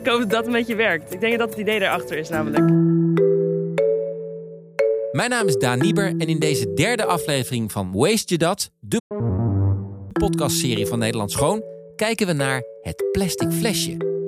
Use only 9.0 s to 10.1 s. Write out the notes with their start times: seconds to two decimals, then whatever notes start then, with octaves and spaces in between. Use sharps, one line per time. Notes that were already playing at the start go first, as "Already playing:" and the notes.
9.11 G#3
9.20 A#2
9.29 F#2
9.38 A#2
9.48 G2